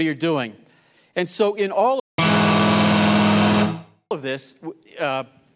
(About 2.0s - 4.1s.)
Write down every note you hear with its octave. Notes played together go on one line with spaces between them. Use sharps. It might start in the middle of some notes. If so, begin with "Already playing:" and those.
G#2 E3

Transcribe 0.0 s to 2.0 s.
are you doing? And so, in all